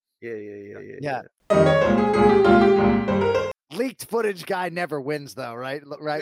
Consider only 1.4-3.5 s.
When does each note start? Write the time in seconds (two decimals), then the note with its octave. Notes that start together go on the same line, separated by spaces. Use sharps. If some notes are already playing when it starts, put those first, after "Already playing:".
1.50 F2 D#3 G3 D#5
1.66 C#5
1.81 C2 A#2 G#3 C5
1.98 G#4
2.13 C2 A#2 G#3 G#4
2.29 G4
2.44 C2 A#2 G#3 F4
2.61 G4
2.76 C2 A#2 G#3
3.08 G2 G3 C5
3.21 A#4
3.35 C5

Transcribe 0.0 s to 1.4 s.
yeah, yeah, yeah, yeah. Yeah.